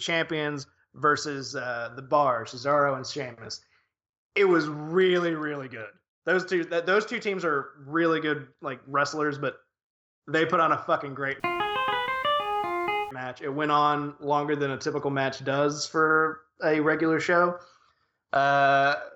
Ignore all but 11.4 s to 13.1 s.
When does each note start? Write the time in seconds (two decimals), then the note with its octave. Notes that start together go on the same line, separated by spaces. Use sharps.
11.44 F4
11.60 G#4
11.76 C5
11.88 G#4
11.92 B4
12.08 C5
12.25 D5
12.40 G#4
12.64 F4
12.88 G#4